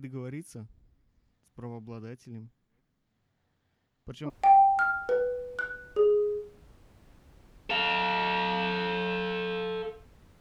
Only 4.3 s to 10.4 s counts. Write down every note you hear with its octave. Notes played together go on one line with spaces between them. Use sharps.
G5
F6
B4
F#6
G#4
A4 F5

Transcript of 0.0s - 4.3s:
договориться с правообладателем. Причем